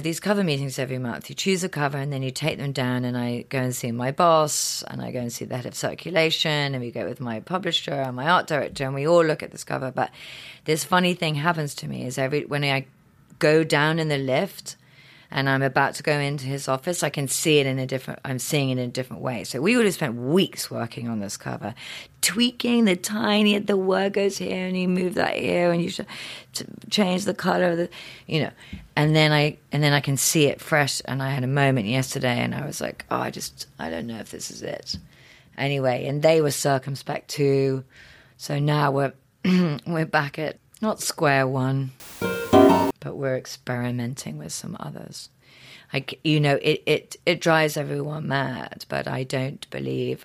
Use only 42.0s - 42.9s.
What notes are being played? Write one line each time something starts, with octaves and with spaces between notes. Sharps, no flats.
A#4 C5
B3 C#4 F4 G4 D#5 E5
A4 A5 A#5